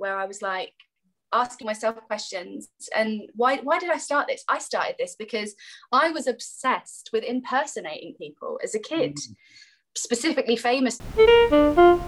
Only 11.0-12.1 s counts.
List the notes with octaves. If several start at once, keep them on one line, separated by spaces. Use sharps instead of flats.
A4
A#4
D4
F4